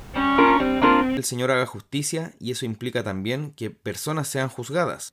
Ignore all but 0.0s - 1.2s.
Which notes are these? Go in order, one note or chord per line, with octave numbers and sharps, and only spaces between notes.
G3 C#4
A#3 D4 F4 A#4
G3 C4
A#3 D4 F4 A#4